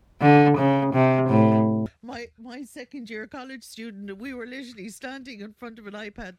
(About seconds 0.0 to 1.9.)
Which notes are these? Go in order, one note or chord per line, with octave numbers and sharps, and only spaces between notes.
D3
C#3
C3
A2